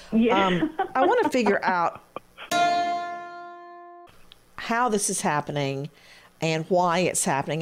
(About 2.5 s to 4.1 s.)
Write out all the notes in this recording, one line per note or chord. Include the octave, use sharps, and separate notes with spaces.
F4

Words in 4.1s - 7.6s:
how this is happening and why it's happening.